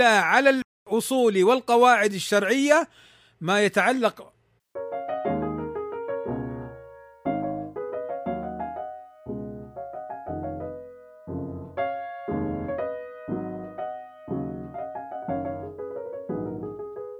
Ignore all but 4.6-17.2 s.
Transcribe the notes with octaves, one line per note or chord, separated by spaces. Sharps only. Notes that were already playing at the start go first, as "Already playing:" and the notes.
A#4 C#5
C#5 F5
D#5 F#5
D#2 D#3 G#3 C#5 F5
G#4
A#4
G#4
A#4
A#4 C#5
C#2 B2 G#3
G#1 G#2 D#3 C#5 F5
C#5 F5
G#4 B4
B4 D#5
C#5 F5
D#2 D#3 F#3 C#5 F5
D#5 F#5
F5 G#5
D#5 F#5
C#2 B2 G#3
C#5 F5
D#5 F#5
F5 G#5
F1 F2 D#3 D#5 F#5
C#5 F5
B4 D#5
F#1 F2 C#3
C#5 F5
F1 D#2 D#3 G#3
C#5
B4 D#5
G#1 G#2 F#3
D#5 F#5
D#2 C#3 F#3
F5
D#5 F#5
F5 G#5
D#5 F#5
F#5
F#1 F#2 D#3 C#5 F5
C#5 F5
G#4
G#4 B4
B4
A#4 C#5
B4
A#4 C#5
A#1 G#2 D#3 F#3 G#4 B4
A#4
A#4
G#4
G#4
G#4 B4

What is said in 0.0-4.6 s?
على الأصول والقواعد الشرعية ما يتعلق